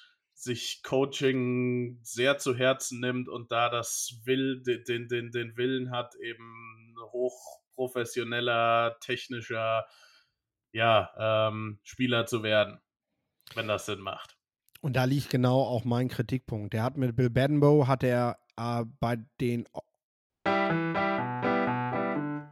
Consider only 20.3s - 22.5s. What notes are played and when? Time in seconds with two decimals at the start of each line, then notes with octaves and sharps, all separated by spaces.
20.46 G3 E4 G4
20.70 E3
20.95 G3 E4 G4
21.18 B2
21.43 G3 B3 E4 G4
21.67 B2
21.92 G3 B3 E4 G4
22.15 D3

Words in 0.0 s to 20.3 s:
sich Coaching sehr zu Herzen nimmt und da das will, den, den, den Willen hat, eben hochprofessioneller, technischer ja, ähm, Spieler zu werden, wenn das Sinn macht. Und da liegt genau auch mein Kritikpunkt. Der hat mit Bill Badenbow, hat er äh, bei den